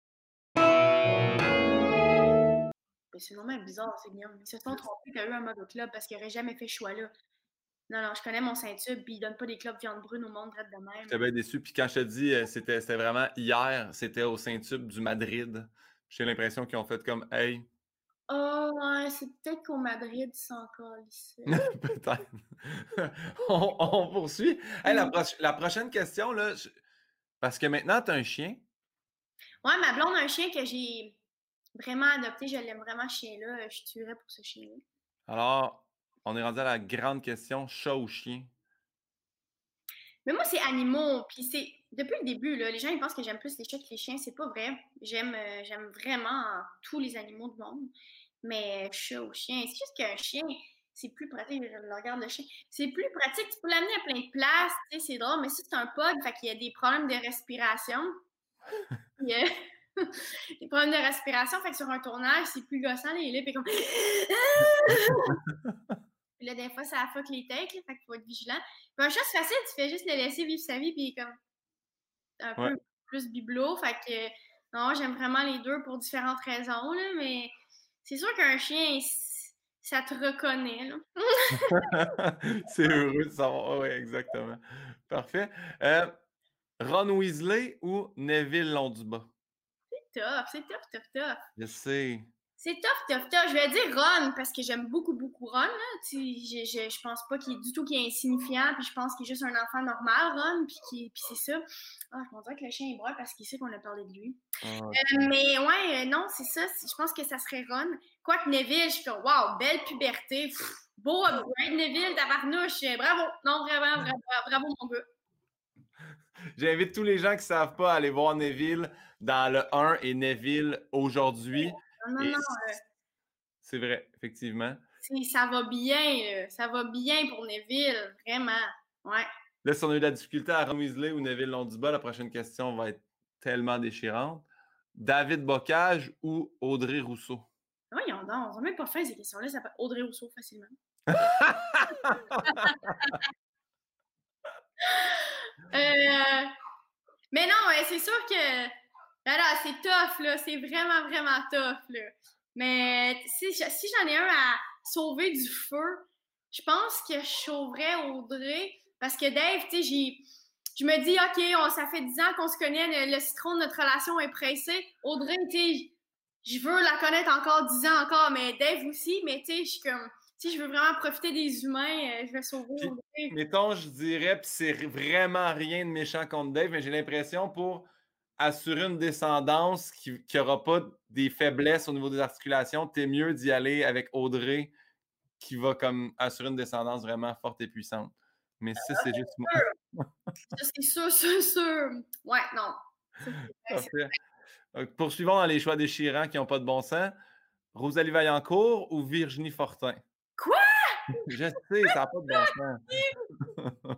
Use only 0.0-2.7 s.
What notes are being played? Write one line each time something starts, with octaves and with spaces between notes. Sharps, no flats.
E4 F#4 B4
A#2 F#3
A1 E2 A#3 G#4 C#5
D#2 A4 E5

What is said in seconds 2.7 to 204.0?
C'est normalement bizarre, c'est Guillaume. Ils se sont trompés qu'il y a eu un mode club parce qu'ils n'auraient jamais fait ce choix-là. Non, non, je connais mon Saint-Tube, puis ils donnent pas des clubs viande brune au monde de même. J'étais bien déçu. Puis quand je te dis, euh, c'était vraiment hier, c'était au Saint-Tube du Madrid. J'ai l'impression qu'ils ont fait comme Hey. Oh, ouais, c'est peut-être qu'au Madrid, c'est encore ici. peut-être. on, poursuit. la, la, prochaine question, là, parce que maintenant, tu as un chien. Ouais, ma blonde a un chien que j'ai vraiment adopté. Je l'aime vraiment, ce chien-là. Je tuerais pour ce chien-là. Alors, on est rendu à la grande question chat ou chien? Mais moi, c'est animaux. Puis c'est depuis le début, là, les gens ils pensent que j'aime plus les chats que les chiens. C'est pas vrai. J'aime euh, j'aime vraiment tous les animaux du monde. Mais chat ou chien, c'est juste qu'un chien, c'est plus pratique. Je regarde le chien. C'est plus pratique. Tu peux l'amener à plein de places. C'est drôle. Mais si c'est un pug, fait qu'il y a des problèmes de respiration. Il des problèmes de respiration. Fait que sur un tournage, c'est plus gossant. Là, comme. Puis là, des fois, ça fuck les takes, fait qu'il faut être vigilant. Puis un chat, c'est facile, tu fais juste le laisser vivre sa vie, puis comme un peu plus bibelot. Fait que non, j'aime vraiment les deux pour différentes raisons, là, mais c'est sûr qu'un chien, ça te reconnaît. c'est heureux de savoir. Oui, exactement. Parfait. Euh, Ron Weasley ou Neville Londuba? C'est tough, c'est tough, tough, tough. Je sais. C'est tough, tough, tough. Je vais dire Ron parce que j'aime beaucoup, beaucoup Ron. Je, je, je, pense pas qu'il est du tout qu'il est insignifiant, puis je pense qu'il est juste un enfant normal, Ron, puis, puis c'est ça. Ah, je pense que le chien est brûle parce qu'il sait qu'on a parlé de lui. Ah, euh, mais ouais, euh, non, c'est ça. Je pense que ça serait Ron. Quoique Neville, je suis comme, waouh, belle puberté. beau upgrade, Neville, tabarnouche. Bravo. Non, vraiment, bravo, bravo mon gars. J'invite tous les gens qui ne savent pas à aller voir Neville dans le 1 et Neville aujourd'hui. Non, non, euh, C'est vrai, effectivement. Ça va bien, ça va bien pour Neville, vraiment. Ouais. Là, si on a eu de la difficulté à Ron Weasley ou Neville Londuba, la prochaine question va être tellement déchirante. David Bocage ou Audrey Rousseau? Oui, on n'a même pas fait ces questions-là. Ça s'appelle Audrey Rousseau facilement. Euh, mais non, c'est sûr que là, c'est tough, là. C'est vraiment, vraiment tough, là. Mais si, si j'en ai un à sauver du feu, je pense que je sauverais Audrey. Parce que Dave, tu sais. Je me dis, OK, on, ça fait 10 ans qu'on se connaît, le, citron de notre relation est pressé. Audrey, tu sais, je veux la connaître encore 10 ans encore, mais Dave aussi, mais tu sais, je suis comme si je veux vraiment profiter des humains, euh, je vais sauver. Puis, mettons, je dirais, puis c'est vraiment rien de méchant contre Dave, mais j'ai l'impression pour assurer une descendance qui n'aura pas des faiblesses au niveau des articulations, t'es mieux d'y aller avec Audrey qui va comme assurer une descendance vraiment forte et puissante. Mais ça, c'est juste moi. c'est sûr, sûr, sûr. Ouais, non. Poursuivons dans les choix déchirants qui n'ont pas de bon sens. Rosalie Vaillancourt ou Virginie Fortin? Quoi? Je sais, ça n'a pas de bon sens.